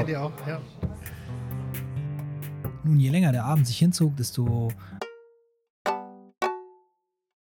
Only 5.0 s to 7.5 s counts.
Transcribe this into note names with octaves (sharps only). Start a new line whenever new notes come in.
A#4
G3 B3 A5
F#4 G#5 A5